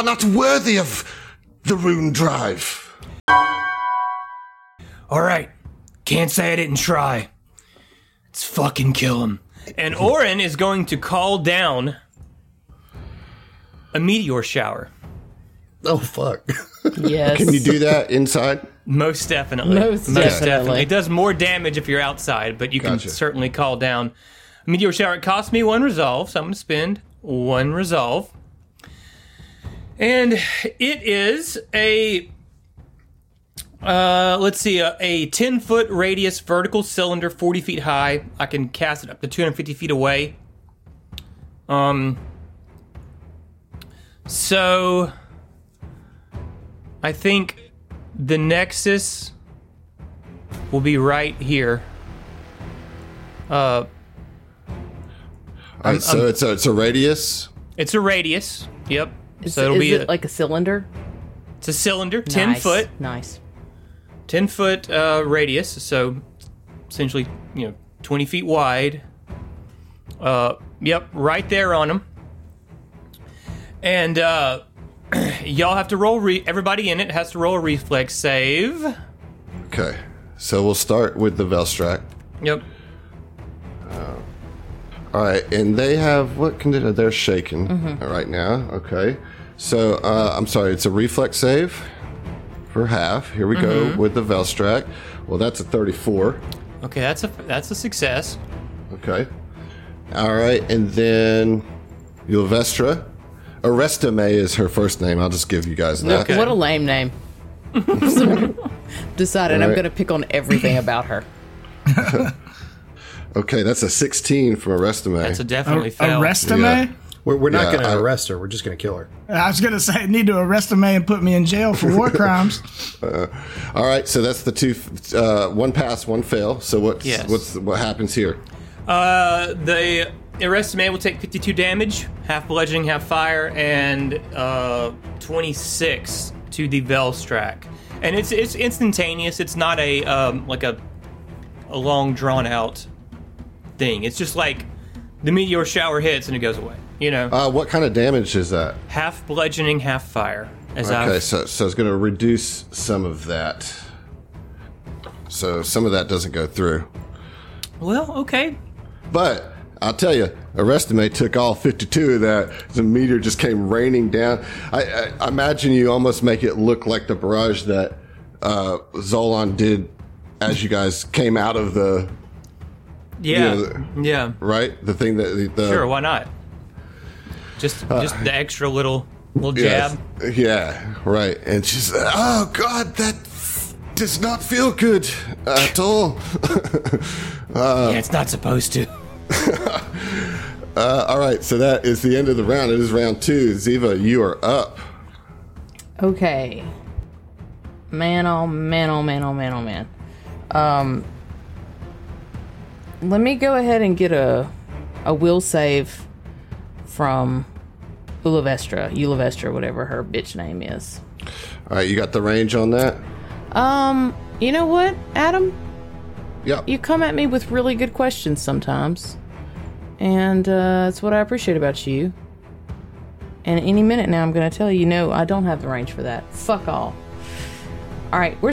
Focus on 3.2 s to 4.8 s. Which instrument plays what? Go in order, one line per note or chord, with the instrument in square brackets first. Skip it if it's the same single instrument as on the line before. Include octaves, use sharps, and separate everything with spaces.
[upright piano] F#5 B5 C#6 G6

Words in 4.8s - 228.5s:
All right, can't say I didn't try. Let's fucking kill him. And Orin is going to call down a meteor shower. Oh fuck. Yes. Can you do that inside? Most definitely. Most definitely. It does more damage if you're outside, but you can certainly call down a meteor shower. It costs me one resolve, so I'm going to spend one resolve. And it is a. Uh, let's see, a, a 10 foot radius vertical cylinder, 40 feet high. I can cast it up to 250 feet away. Um, so I think the Nexus will be right here. Uh, Alright, so it's a, it's a radius. it's a radius. Yep. Is, so it'll is be it a, like a cylinder? it's a cylinder, ten Nice. foot, Nice. ten foot uh, radius. So essentially, you know, twenty feet wide. Uh, yep, right there on them. And uh, y'all have to roll. Re- everybody in it has to roll a reflex save. Okay. So we'll start with the Velstrac. Yep. Uh, All right, and they have what condition? They're shaken mm-hmm. right now. Okay, so uh, I'm sorry, it's a reflex save for half. Here we go mm-hmm. with the Velstrac. Well, that's a 34. Okay, that's a that's a success. Okay. All right, and then Ylvestra. Arestame is her first name. I'll just give you guys that. Okay. What a lame name. Decided I'm going to pick on everything about her. Okay, that's a 16 from Arestame. That's a definitely fail. Arrest him, Yeah. We're, we're not Yeah, going to arrest her. We're just going to kill her. I was gonna say, need to arrest a man and put me in jail for war crimes. All right, so that's the two. Uh, one pass, one fail. So what's Yes. what's what happens here? Uh, the man will take 52 damage, half bludgeoning, half fire, and uh, 26 to the Velstrac. And it's it's instantaneous. It's not a um, like a a long drawn out thing. It's just like the meteor shower hits and it goes away. You know, Uh, what kind of damage is that? half bludgeoning, half fire. Okay, I've so so it's going to reduce some of that. So some of that doesn't go through. well, okay. But I'll tell you, Arrestimate took all 52 of that. The meteor just came raining down. I, I, imagine you almost make it look like the barrage that uh, Zolan did as you guys came out of the Yeah, Yeah, yeah. right. The thing that the, the Sure, why not? Just, just the extra little, little Yes. jab. Yeah, right. And she's, oh God, that does not feel good at all. yeah, it's not supposed to. Uh, all right, so that is the end of the round. It is round two. Ziva, you are up. Okay. Man, oh man, oh man, oh man, oh man. Um, let me go ahead and get a a will save from Ulavestra, Ulavestra, whatever her bitch name is. All right, you got the range on that? Um, you know what, Adam? Yep. You come at me with really good questions sometimes, and uh, that's what I appreciate about you. And any minute now, I'm going to tell you, no, I don't have the range for that. Fuck all. All right, we're